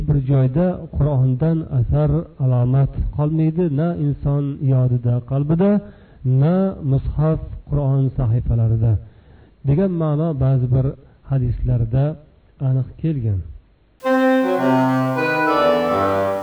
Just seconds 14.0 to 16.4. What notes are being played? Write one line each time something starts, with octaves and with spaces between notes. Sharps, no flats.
C4 C5
F#3
C3
D#3 B4
E2 D3 A4 D5 E5
G2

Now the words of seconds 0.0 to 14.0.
bir joyda qur'ondan asar alomat qolmaydi. Na inson yodida qalbida na mushaf qur'on sahifalarida. Degan ma'no ba'zi bir hadislarda aniq kelgan.